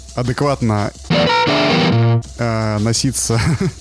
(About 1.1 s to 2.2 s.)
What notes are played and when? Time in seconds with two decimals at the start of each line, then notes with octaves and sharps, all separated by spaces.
1.11 E2 F#3 A3 B3 D5
1.27 B4 A#5
1.47 D3 D4 G#4 E5
1.70 E3 F#3 G3 B3 G4 A#4
1.92 A#2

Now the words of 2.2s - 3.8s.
э, носиться